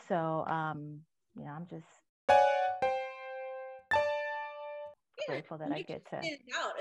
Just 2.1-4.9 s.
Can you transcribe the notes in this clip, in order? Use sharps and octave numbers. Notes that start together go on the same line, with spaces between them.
C#5 D5 F#5 G#5
C5 G5
D5 A5 A6